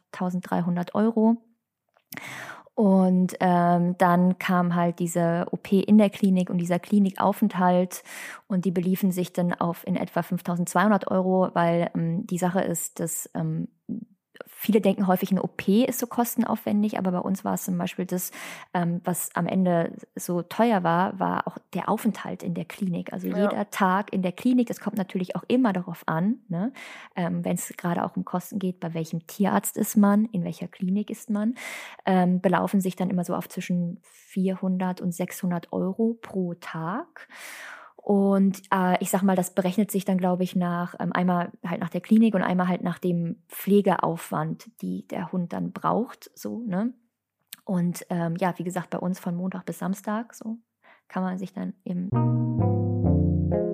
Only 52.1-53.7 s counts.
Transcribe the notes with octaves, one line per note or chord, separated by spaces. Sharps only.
B2 A#3 D#4
G#2 F3 B3
F2 D3 F3
F3 G#3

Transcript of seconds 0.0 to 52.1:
1300 Euro. Und ähm, dann kam halt diese OP in der Klinik und dieser Klinikaufenthalt. Und die beliefen sich dann auf in etwa 5.200 Euro, weil ähm, die Sache ist, dass ähm, viele denken häufig, eine OP ist so kostenaufwendig, aber bei uns war es zum Beispiel das, ähm, was am Ende so teuer war, war auch der Aufenthalt in der Klinik. Also ja. jeder Tag in der Klinik, das kommt natürlich auch immer darauf an, ne? ähm, wenn es gerade auch um Kosten geht, bei welchem Tierarzt ist man, in welcher Klinik ist man, ähm, belaufen sich dann immer so auf zwischen 400 und 600 Euro pro Tag. Und äh, ich sag mal, das berechnet sich dann, glaube ich, nach ähm, einmal halt nach der Klinik und einmal halt nach dem Pflegeaufwand, die der Hund dann braucht, so, ne? Und ähm, ja, wie gesagt, bei uns von Montag bis Samstag, so kann man sich dann eben